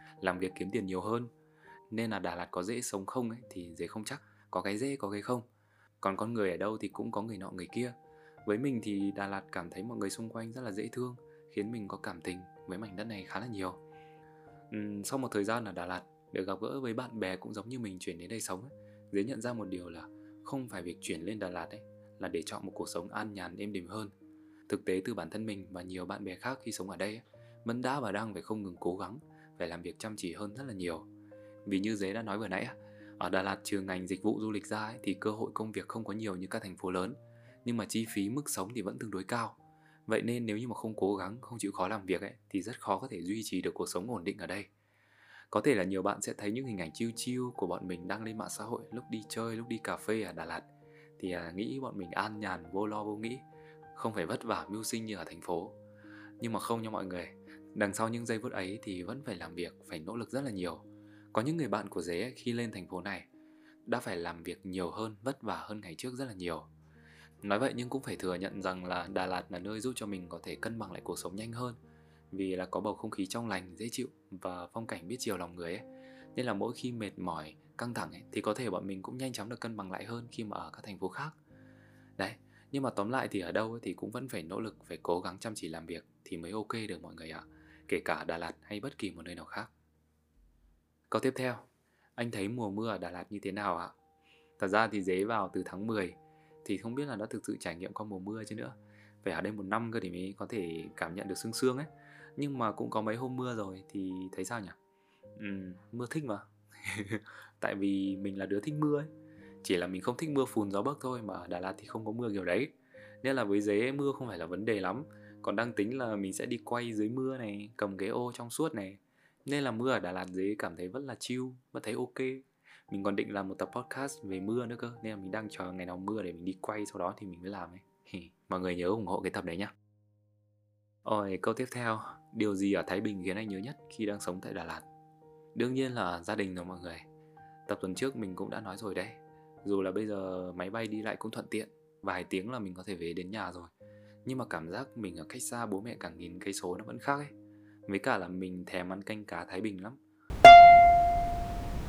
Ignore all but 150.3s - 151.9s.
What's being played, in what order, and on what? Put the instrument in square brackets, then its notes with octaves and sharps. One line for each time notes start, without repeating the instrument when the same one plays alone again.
[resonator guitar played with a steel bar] F5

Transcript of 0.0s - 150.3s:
làm việc kiếm tiền nhiều hơn nên là Đà Lạt có dễ sống không ấy thì dễ không chắc có cái dễ có cái không còn con người ở đâu thì cũng có người nọ người kia với mình thì Đà Lạt cảm thấy mọi người xung quanh rất là dễ thương khiến mình có cảm tình với mảnh đất này khá là nhiều. Uhm, sau một thời gian ở Đà Lạt, được gặp gỡ với bạn bè cũng giống như mình chuyển đến đây sống ấy, dễ nhận ra một điều là không phải việc chuyển lên Đà Lạt ấy là để chọn một cuộc sống an nhàn êm đềm hơn. Thực tế từ bản thân mình và nhiều bạn bè khác khi sống ở đây ấy, vẫn đã và đang phải không ngừng cố gắng, phải làm việc chăm chỉ hơn rất là nhiều. Vì như Dế đã nói vừa nãy, ở Đà Lạt trừ ngành dịch vụ du lịch ra ấy, thì cơ hội công việc không có nhiều như các thành phố lớn, nhưng mà chi phí mức sống thì vẫn tương đối cao. Vậy nên nếu như mà không cố gắng, không chịu khó làm việc ấy, thì rất khó có thể duy trì được cuộc sống ổn định ở đây. Có thể là nhiều bạn sẽ thấy những hình ảnh chiêu chiêu của bọn mình đăng lên mạng xã hội lúc đi chơi, lúc đi cà phê ở Đà Lạt thì à, nghĩ bọn mình an nhàn, vô lo vô nghĩ, không phải vất vả mưu sinh như ở thành phố. Nhưng mà không nha mọi người, đằng sau những giây phút ấy thì vẫn phải làm việc, phải nỗ lực rất là nhiều. Có những người bạn của Dế khi lên thành phố này đã phải làm việc nhiều hơn, vất vả hơn ngày trước rất là nhiều Nói vậy nhưng cũng phải thừa nhận rằng là Đà Lạt là nơi giúp cho mình có thể cân bằng lại cuộc sống nhanh hơn vì là có bầu không khí trong lành, dễ chịu và phong cảnh biết chiều lòng người ấy. Nên là mỗi khi mệt mỏi, căng thẳng ấy, thì có thể bọn mình cũng nhanh chóng được cân bằng lại hơn khi mà ở các thành phố khác. Đấy, nhưng mà tóm lại thì ở đâu ấy thì cũng vẫn phải nỗ lực, phải cố gắng chăm chỉ làm việc thì mới ok được mọi người ạ. À. Kể cả Đà Lạt hay bất kỳ một nơi nào khác. Câu tiếp theo, anh thấy mùa mưa ở Đà Lạt như thế nào ạ? Thật ra thì dế vào từ tháng 10 thì không biết là đã thực sự trải nghiệm qua mùa mưa chứ nữa phải ở đây một năm cơ thì mới có thể cảm nhận được sương sương ấy nhưng mà cũng có mấy hôm mưa rồi thì thấy sao nhỉ ừ, mưa thích mà tại vì mình là đứa thích mưa ấy Chỉ là mình không thích mưa phùn gió bấc thôi mà ở Đà Lạt thì không có mưa kiểu đấy. Nên là với dế mưa không phải là vấn đề lắm. Còn đang tính là mình sẽ đi quay dưới mưa này, cầm cái ô trong suốt này. Nên là mưa ở Đà Lạt dế cảm thấy vẫn là chill, vẫn thấy ok. Mình còn định làm một tập podcast về mưa nữa cơ Nên là mình đang chờ ngày nào mưa để mình đi quay Sau đó thì mình mới làm ấy. Mọi người nhớ ủng hộ cái tập đấy nhá. Rồi câu tiếp theo. Điều gì ở Thái Bình khiến anh nhớ nhất khi đang sống tại Đà Lạt? Đương nhiên là gia đình rồi mọi người. Tập tuần trước mình cũng đã nói rồi đấy. Dù là bây giờ máy bay đi lại cũng thuận tiện Vài tiếng là mình có thể về đến nhà rồi. Nhưng mà cảm giác mình ở cách xa bố mẹ cả nghìn cây số nó vẫn khác ấy. Với cả là mình thèm ăn canh cá Thái Bình lắm.